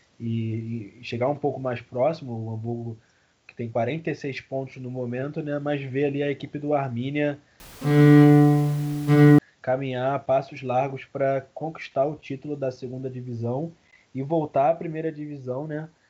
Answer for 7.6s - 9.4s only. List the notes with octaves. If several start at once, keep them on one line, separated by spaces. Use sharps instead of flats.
D3
D3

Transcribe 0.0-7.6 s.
e, e chegar um pouco mais próximo. O Hamburgo que tem 46 pontos no momento, né? Mas vê ali a equipe do Arminia